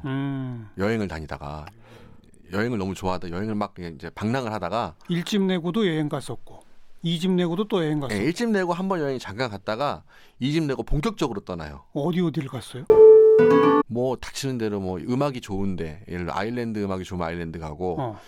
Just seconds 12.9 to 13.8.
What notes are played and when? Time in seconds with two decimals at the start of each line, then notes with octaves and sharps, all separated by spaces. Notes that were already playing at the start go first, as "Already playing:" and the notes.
Already playing: G4 A4
13.39 B3
13.50 C#4
13.63 D4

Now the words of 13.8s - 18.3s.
뭐 닥치는 대로 뭐 음악이 좋은데 예를 들어 아일랜드 음악이 좋으면 아일랜드 가고 어.